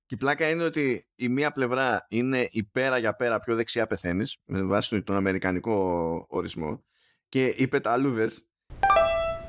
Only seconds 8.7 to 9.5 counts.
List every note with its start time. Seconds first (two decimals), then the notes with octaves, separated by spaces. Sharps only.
8.83 G5
8.90 D6
8.96 E5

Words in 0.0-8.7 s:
Και η πλάκα είναι ότι η μία πλευρά είναι η πέρα για πέρα πιο δεξιά πεθαίνεις με βάση τον αμερικανικό ορισμό και οι πεταλούδες